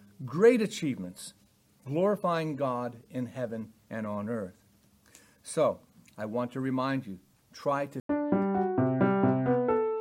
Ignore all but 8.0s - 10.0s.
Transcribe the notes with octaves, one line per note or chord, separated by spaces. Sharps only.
D4
G3
F#4
C3
G3
C3
B3
A4